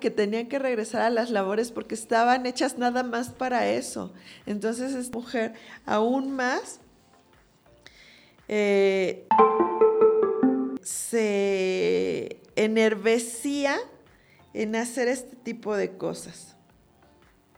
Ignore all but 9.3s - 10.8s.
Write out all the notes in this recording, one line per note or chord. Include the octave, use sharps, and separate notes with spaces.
A5
A4 G5 C6
F4
A4
A4
G4
C4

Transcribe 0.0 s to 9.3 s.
que tenían que regresar a las labores porque estaban hechas nada más para eso. Entonces esta mujer aún más eh,